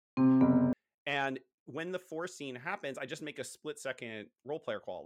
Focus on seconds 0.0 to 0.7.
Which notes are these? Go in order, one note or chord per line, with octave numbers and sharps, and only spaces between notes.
C3 C4
F#1 B3